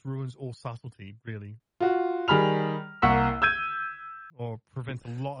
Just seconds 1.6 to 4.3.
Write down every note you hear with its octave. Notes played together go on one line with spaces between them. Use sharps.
F4 F#4
D#3 G3 G#4 B5 F6 F7
C2 A#3 F#5 C#6 E6 B6
E6 G6 G#6 D#7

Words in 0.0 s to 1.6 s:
ruins all subtlety, really,